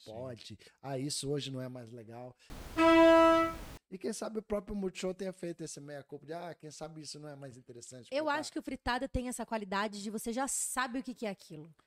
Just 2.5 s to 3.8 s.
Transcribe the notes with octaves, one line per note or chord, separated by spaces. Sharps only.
E4